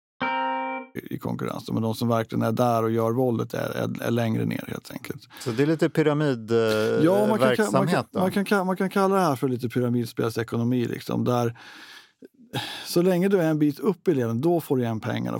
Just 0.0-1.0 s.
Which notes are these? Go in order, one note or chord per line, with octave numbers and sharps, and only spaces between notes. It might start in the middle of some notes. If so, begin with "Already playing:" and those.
C4 A#4